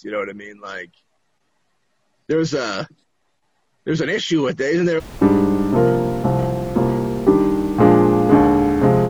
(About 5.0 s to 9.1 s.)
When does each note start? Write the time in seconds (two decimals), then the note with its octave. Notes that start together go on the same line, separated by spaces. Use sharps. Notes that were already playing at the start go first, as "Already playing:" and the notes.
5.21 G#2 G3 D4 G#4
5.72 C3 F3 A#3 F4 A#4
6.24 C2 C3 F3
6.75 C2 C3 G3 A#3 F4
7.27 D#3 G3 D4 G4
7.78 A#2 F3 G#3 D4
8.29 D#2 D3 G#3
8.81 C3 F3 G#3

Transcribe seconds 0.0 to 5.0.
You know what I mean? Like, there's a there's an issue with it, isn't there?